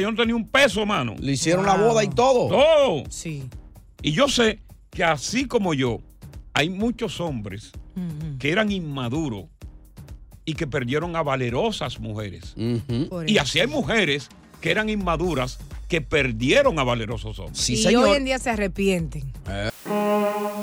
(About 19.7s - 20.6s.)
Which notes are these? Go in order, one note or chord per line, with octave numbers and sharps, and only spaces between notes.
G#3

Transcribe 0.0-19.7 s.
Yo no tenía un peso, mano. Le hicieron la boda y todo. Todo. Sí. Y yo sé que así como yo, hay muchos hombres que eran inmaduros y que perdieron a valerosas mujeres. Y así hay mujeres que eran inmaduras que perdieron a valerosos hombres. y hoy en día se arrepienten.